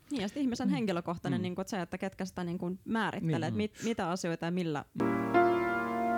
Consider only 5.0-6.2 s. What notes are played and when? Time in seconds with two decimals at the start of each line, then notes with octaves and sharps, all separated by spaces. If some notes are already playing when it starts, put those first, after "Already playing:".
Already playing: A#2 G3 A#3 C#4 E4
5.34 F4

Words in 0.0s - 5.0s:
Niin, ja ihmisen mm. henkilökohtainen mm. niin kuin, että se, että ketkä sitä niin kuin, määrittelee, niin. että mit, mitä asioita ja millä mm.